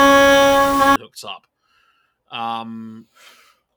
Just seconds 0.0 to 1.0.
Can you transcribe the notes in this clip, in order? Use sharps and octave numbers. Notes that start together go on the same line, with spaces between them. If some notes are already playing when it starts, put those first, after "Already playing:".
Already playing: C#4
C#4